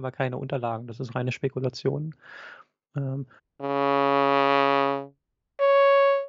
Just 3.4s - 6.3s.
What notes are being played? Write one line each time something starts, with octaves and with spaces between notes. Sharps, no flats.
C#3
C#5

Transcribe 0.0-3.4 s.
wir keine Unterlagen. Das ist reine Spekulation. Ähm,